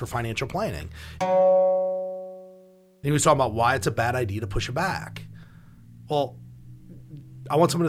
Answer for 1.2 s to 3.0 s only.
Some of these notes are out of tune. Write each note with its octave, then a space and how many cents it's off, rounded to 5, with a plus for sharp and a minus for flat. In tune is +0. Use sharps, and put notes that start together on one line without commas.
F#3 +10